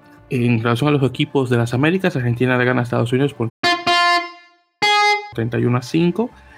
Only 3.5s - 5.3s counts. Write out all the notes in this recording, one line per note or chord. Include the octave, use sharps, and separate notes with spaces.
F4
F4
G#4